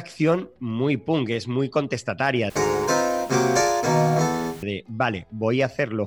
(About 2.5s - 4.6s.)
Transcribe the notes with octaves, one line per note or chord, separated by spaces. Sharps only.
D2 G#2 G#3 F#5 A#5
C4 D#4 F4 B4 C5
C3 F#3 A#3 G4
F4 G#4 A#4 D5 F#5 A5
B2 D#3 A#3 B3
E2 B3 A4